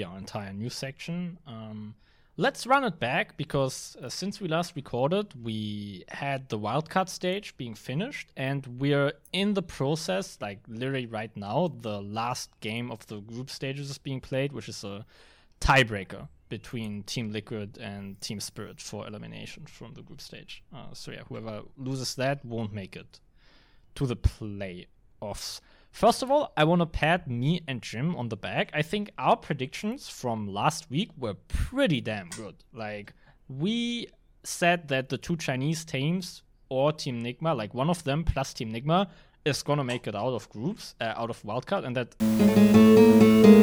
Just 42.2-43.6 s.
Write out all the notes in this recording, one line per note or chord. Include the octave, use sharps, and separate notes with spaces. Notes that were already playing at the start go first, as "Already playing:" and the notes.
Already playing: A2
A2 G#3
A3
G#3
A2 A3
A#3
A2
A3
G#3 A#3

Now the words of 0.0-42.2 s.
our entire news section. Um, let's run it back because uh, since we last recorded, we had the wildcard stage being finished, and we're in the process, like literally right now, the last game of the group stages is being played, which is a tiebreaker between Team Liquid and Team Spirit for elimination from the group stage. Uh, so yeah, whoever loses that won't make it to the playoffs. First of all, I want to pat me and Jim on the back. I think our predictions from last week were pretty damn good. Like, we said that the two Chinese teams or Team Nigma, like one of them plus Team Nigma, is to make it out of groups, uh, out of wildcard, and that's